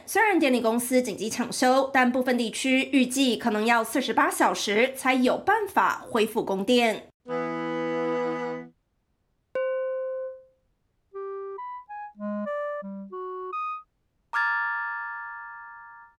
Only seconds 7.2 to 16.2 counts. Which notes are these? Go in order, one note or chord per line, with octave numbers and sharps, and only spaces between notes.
E3 B3
C5
G4
B5
G#5
G#3
D5
G3
F#4
D#6
A#5 D6 F6 G#6 A6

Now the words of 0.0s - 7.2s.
虽然电力公司紧急抢修，但部分地区预计可能要四十八小时才有办法恢复供电。